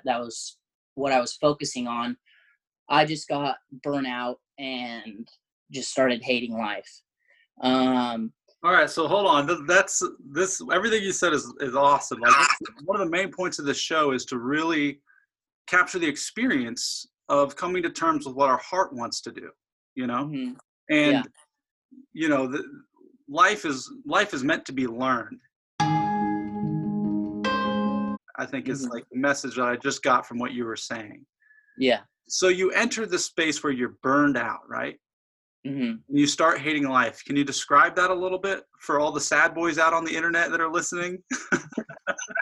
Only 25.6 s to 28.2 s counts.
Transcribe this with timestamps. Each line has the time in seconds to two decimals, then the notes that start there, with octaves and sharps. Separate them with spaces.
25.80 D#3 G#4
26.00 G#3
26.21 D#4
26.41 G#3
26.63 D#3
26.83 G#3
27.04 D#4
27.24 G#3
27.44 C#4 C5
27.65 G#3
27.86 C#4